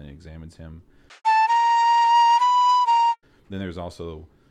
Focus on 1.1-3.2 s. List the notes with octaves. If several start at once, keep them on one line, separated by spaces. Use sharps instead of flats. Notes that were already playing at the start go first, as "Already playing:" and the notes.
A5
A#5
B5
A#5